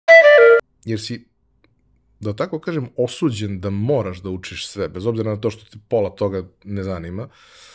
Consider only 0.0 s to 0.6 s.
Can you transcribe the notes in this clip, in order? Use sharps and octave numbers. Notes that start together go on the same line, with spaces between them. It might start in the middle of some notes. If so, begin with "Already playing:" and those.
E5
D5
A#4